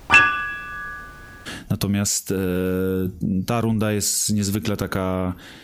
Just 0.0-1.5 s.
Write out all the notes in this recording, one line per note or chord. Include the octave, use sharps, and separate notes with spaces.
D6 F#6 G#6 E7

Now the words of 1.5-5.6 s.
natomiast e, ta runda jest niezwykle taka